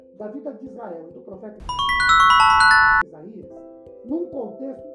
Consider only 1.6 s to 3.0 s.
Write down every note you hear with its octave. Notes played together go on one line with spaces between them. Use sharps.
B5
C#6
B6
F#6
E6
C#6
B5
A5
B5
F#6
A6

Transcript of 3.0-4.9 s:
Isaías, num contexto